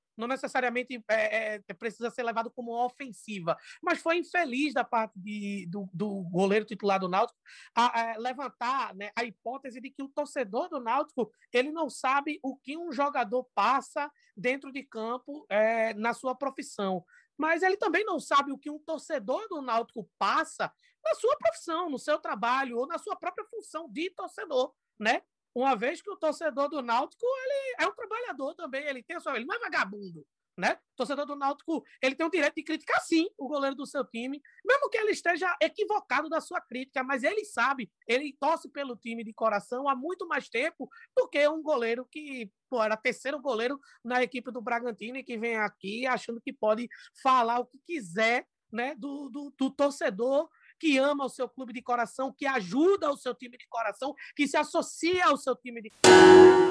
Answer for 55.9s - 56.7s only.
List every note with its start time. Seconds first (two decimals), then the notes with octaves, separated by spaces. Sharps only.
56.04 F#2 E3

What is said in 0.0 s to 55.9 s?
não necessariamente é, é, precisa ser levado como ofensiva, mas foi infeliz da parte de, do, do goleiro titular do Náutico a, a levantar né, a hipótese de que o torcedor do Náutico ele não sabe o que um jogador passa dentro de campo é, na sua profissão. Mas ele também não sabe o que um torcedor do Náutico passa na sua profissão, no seu trabalho ou na sua própria função de torcedor, né? uma vez que o torcedor do Náutico ele é um trabalhador também, ele tem sua, ele não é vagabundo, né? Torcedor do Náutico ele tem o direito de criticar sim o goleiro do seu time, mesmo que ele esteja equivocado da sua crítica, mas ele sabe, ele torce pelo time de coração há muito mais tempo do que um goleiro que pô, era terceiro goleiro na equipe do Bragantino e que vem aqui achando que pode falar o que quiser, né, do, do, do torcedor que ama o seu clube de coração, que ajuda o seu time de coração, que se associa ao seu time de